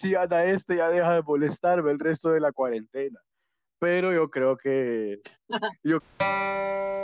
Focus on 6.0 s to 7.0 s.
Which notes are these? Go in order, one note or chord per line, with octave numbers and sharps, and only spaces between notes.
G3